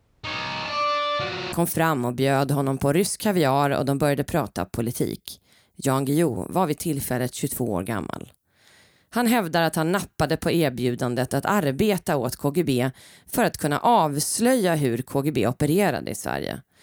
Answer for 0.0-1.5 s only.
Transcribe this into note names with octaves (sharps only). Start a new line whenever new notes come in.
D#4 C#5
D5 A5
F3 F#4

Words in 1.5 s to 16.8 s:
kom fram och bjöd honom på rysk kaviar och de började prata politik. Jan Guillou var vid tillfället 22 år gammal. Han hävdar att han nappade på erbjudandet att arbeta åt KGB för att kunna avslöja hur KGB opererade i Sverige.